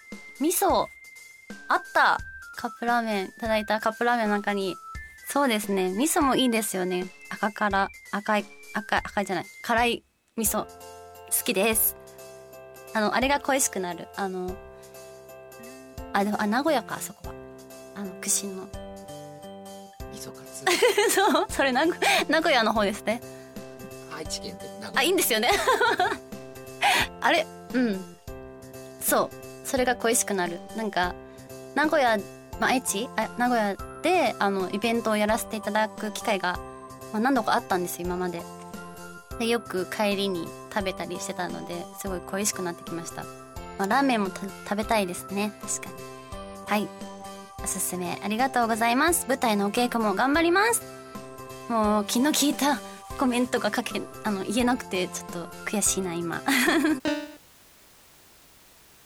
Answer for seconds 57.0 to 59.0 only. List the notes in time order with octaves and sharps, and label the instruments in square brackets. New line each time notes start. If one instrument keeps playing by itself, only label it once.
[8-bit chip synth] D4 D#4